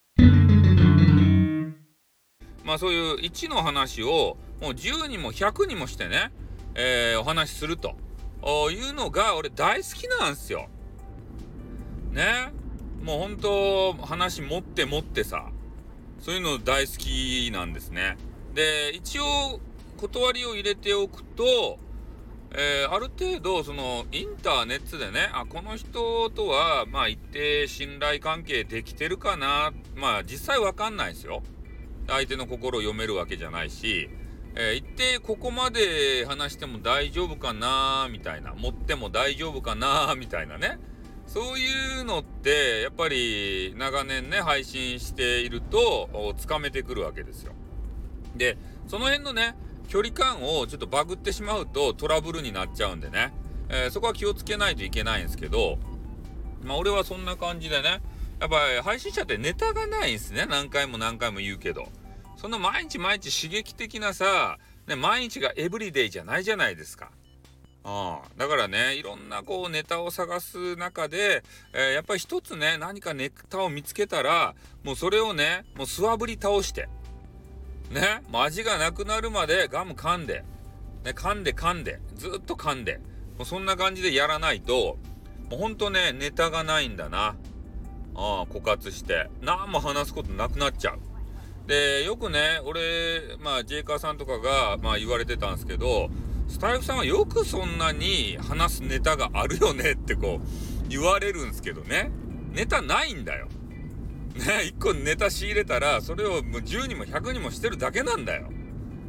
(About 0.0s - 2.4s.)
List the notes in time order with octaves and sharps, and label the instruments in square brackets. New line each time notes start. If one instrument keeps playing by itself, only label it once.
[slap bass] F#2 B3
D3
A#3
G#3
F#3
F#2 D3 F3
E3
D3
D#3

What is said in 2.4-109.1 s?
まあ、そういう1の話をもう10にも100にもしてね えー、お話しするというのが俺大好きなんですよ。ね？もう本当話持って持ってさ、そういうの大好きなんですね。で、一応断りを入れておくと、えー、ある程度そのインターネットでね、あ、この人とはまあ一定信頼関係できてるかな、まあ実際わかんないですよ。相手の心を読めるわけじゃないし、えー、一定ここまで話しても大丈夫かなみたいな、持っても大丈夫かなみたいなね。そういうのって、やっぱり長年ね、配信していると、つかめてくるわけですよ。で、その辺のね、距離感をちょっとバグってしまうとトラブルになっちゃうんでね、えー、そこは気をつけないといけないんですけど、まあ俺はそんな感じでね、やっぱり配信者ってネタがないんですね。何回も何回も言うけど。そんな毎日毎日刺激的なさ、ね、毎日がエブリデイじゃないじゃないですか。ああだからね、いろんなこうネタを探す中で、えー、やっぱり一つね、何かネタを見つけたら、もうそれをね、もうスワブり倒して、ね、もう味がなくなるまでガム噛んで、ね、噛んで噛んで、ずっと噛んで、もうそんな感じでやらないと、もうほんとね、ネタがないんだな。ああ、枯渇して、何も話すことなくなっちゃう。で、よくね、俺、まあ、ジェイカーさんとかが、まあ、言われてたんですけど、スタイフさんはよくそんなに話すネタがあるよねってこう、言われるんですけどね。ネタないんだよ。ね、1個ネタ仕入れたら、それをもう10にも100にもしてるだけなんだよ。